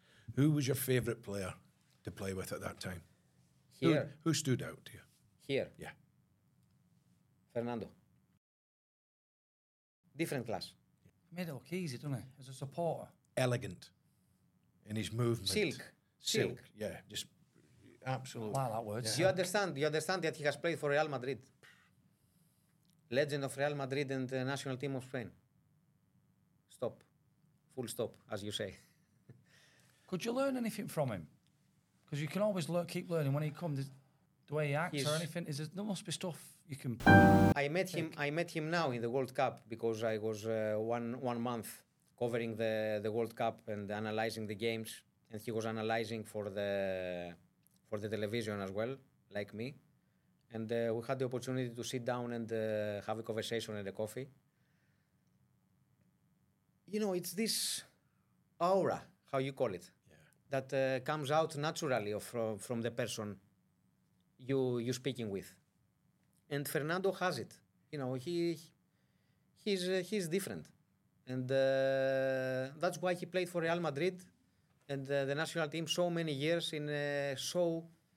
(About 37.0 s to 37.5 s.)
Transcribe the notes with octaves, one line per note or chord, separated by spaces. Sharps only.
G2 D#3 F#3 A#3 D4 G5 G6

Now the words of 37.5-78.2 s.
I met him. I met him now in the World Cup because I was uh, one one month covering the the World Cup and analyzing the games, and he was analyzing for the for the television as well, like me. And uh, we had the opportunity to sit down and uh, have a conversation and a coffee. You know, it's this aura, how you call it, that uh, comes out naturally from from the person you you speaking with and Fernando has it. You know, he he's uh, he's different, and uh, that's why he played for Real Madrid and uh, the national team so many years in a so